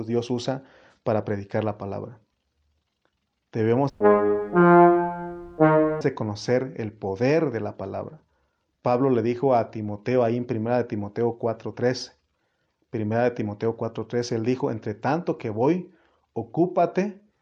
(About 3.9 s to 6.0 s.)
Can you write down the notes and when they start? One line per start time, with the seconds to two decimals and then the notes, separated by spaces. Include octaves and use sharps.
4.00 G#2 G#3
4.54 F3
5.60 D#3